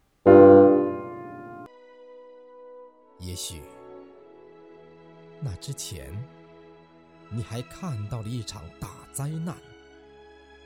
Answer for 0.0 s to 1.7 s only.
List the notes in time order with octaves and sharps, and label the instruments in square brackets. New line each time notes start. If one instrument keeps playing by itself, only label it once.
[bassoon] G2 [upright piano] F4